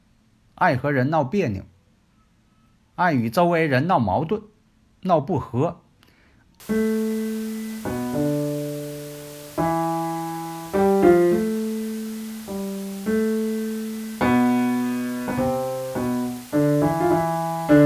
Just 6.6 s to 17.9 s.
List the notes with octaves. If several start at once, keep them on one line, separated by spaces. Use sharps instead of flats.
A3
B2 B3
D3 D4
E3 E4
G3 G4
F3 F4
A3
G3
A3
B2 B3
B3
C3 C4
B2 B3
D3 D4
E3 E4
F4
E3 E4
D3 D4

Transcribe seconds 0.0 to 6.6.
爱和人闹别扭，爱与周围人闹矛盾、闹不和，